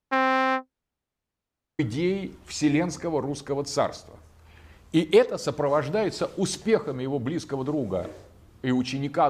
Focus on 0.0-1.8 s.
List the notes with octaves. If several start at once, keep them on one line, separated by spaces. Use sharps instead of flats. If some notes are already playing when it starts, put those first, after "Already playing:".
C4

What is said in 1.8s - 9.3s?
идее Вселенского русского царства. И это сопровождается успехами его близкого друга и ученика